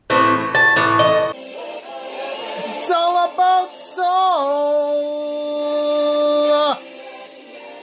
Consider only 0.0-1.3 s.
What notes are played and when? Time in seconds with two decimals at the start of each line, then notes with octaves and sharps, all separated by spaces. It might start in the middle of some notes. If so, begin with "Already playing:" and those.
0.10 A2 E3 A3 C4 E5
0.55 A5
0.76 A2 E3
0.99 D#5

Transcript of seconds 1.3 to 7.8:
It's all about soul.